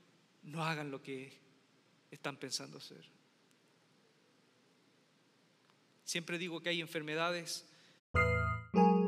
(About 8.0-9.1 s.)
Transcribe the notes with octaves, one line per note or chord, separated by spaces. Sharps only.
E2 A2 B4 D#6 F6 C7
F#3 G#3 G#4 A#4 G#5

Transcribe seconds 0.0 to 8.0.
no hagan lo que están pensando hacer. Siempre digo que hay enfermedades